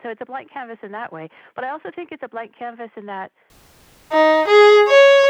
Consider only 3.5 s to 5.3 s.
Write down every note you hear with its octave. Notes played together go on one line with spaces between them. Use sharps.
D#4
G#4
C#5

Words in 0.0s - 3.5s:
So it's a blank canvas in that way. But I also think it's a blank canvas in that